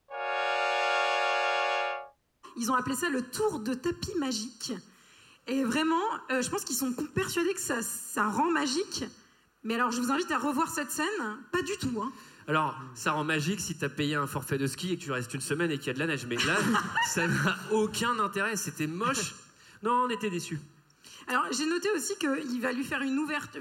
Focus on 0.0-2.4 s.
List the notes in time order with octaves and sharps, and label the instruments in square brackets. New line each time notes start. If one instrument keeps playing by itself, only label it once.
[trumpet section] F#4 A#4 C#5 D5 F5 G#5